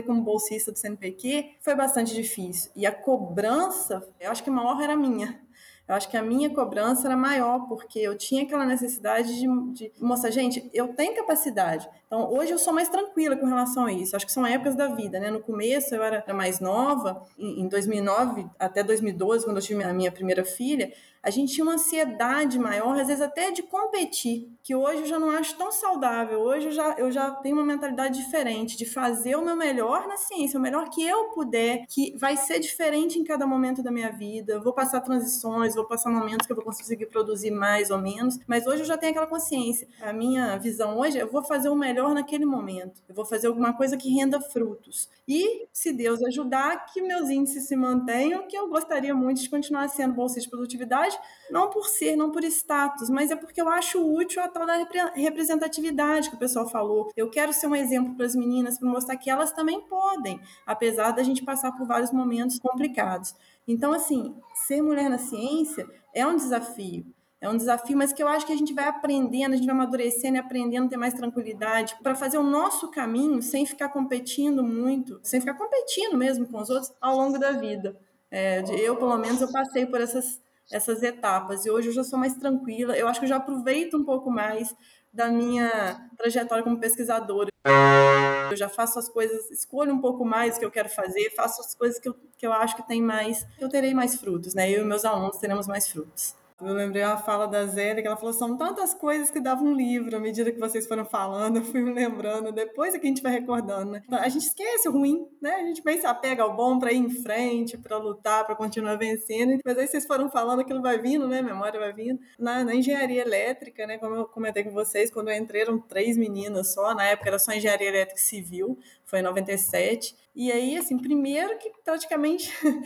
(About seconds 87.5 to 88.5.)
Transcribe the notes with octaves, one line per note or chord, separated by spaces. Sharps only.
C#3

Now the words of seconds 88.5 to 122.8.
Eu já faço as coisas, escolho um pouco mais o que eu quero fazer, faço as coisas que eu, que eu acho que tem mais, que eu terei mais frutos, né? Eu e meus alunos teremos mais frutos. Eu lembrei uma fala da Zélia, que ela falou: são tantas coisas que davam um livro, à medida que vocês foram falando, eu fui me lembrando, depois é que a gente vai recordando, né? A gente esquece o ruim, né? A gente bem se apega ao bom para ir em frente, para lutar, para continuar vencendo. Mas aí vocês foram falando, aquilo vai vindo, né? A memória vai vindo. Na, na, engenharia elétrica, né? Como eu comentei com vocês, quando eu entrei eram três meninas só, na época era só engenharia elétrica civil, foi em 97. E aí, assim, primeiro que praticamente,